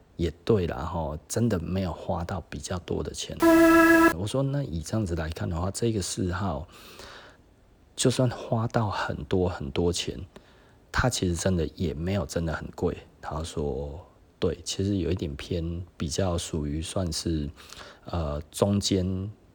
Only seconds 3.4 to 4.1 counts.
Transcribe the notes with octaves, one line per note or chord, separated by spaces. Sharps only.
E4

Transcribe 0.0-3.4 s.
也对啦，哈，真的没有花到比较多的钱。